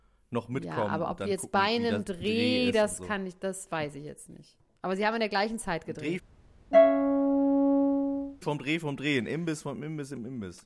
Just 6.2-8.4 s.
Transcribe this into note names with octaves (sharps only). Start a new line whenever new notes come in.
C#4 C#5 E5 F5